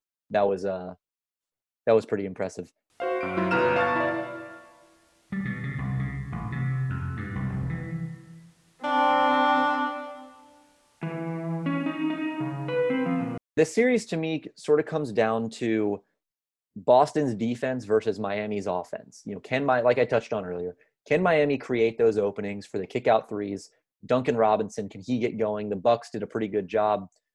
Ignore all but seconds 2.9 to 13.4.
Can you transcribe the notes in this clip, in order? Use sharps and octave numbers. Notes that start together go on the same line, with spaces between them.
F#4 C5 F5
F#2 D7
F#3 E4 F4
G1 B2 B4 A#5 F6 E7
F5 A5 C#6 F6 A6
E4 D5
G3
B2
C#3
C2
C#3
A1
C3
F2
G2
C2
F1
E3
C4 D4
E3
C#4
D#4
D#4
C#3
B4
C4
F3
A#2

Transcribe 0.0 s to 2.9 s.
that was uh that was pretty impressive